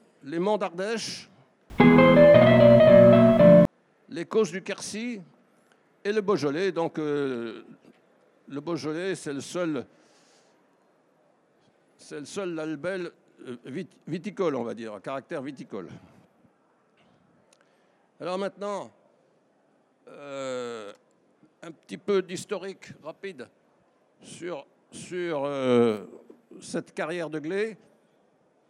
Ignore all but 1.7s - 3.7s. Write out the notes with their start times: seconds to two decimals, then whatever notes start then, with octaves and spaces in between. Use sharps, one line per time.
1.80 E3 G#3 B3 G#4
1.98 C5
2.16 D5
2.34 B2 F#3 A#3 D#5
2.42 F5
2.46 E5
2.60 D5
2.80 D#5
2.87 B2 F#3 A#3 D5
3.13 E5
3.39 D3 F3 A3 D5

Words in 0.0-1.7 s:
les Monts d'Ardèche,